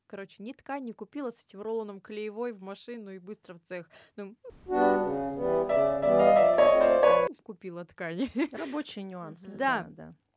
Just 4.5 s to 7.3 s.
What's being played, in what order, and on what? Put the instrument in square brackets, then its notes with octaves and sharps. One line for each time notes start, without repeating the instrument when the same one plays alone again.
[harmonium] G3 B3 D4 F#4
C#3
E3 G3 B3
[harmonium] C#3 [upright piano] D5 E5
[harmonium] E3 G3 B3 [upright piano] D5 E5
[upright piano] D#5 F5
[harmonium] F3 [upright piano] D5 E5
[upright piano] D5
C#5 D#5
[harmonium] A3 C4 F4
[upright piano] C5 D5
[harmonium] F3 [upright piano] B4 C#5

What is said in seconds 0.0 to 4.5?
короче, ни ткань не купила с этим рулоном клеевой в машину и быстро в цех. Ну,